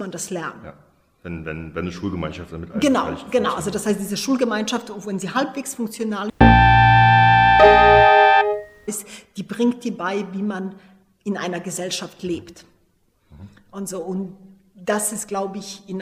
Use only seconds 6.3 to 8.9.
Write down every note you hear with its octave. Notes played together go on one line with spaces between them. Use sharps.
A#1 G5 A5
G#4 D#5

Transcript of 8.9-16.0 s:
ist, die bringt die bei, wie man in einer Gesellschaft lebt. Mhm. Und so, und das ist, glaube ich, in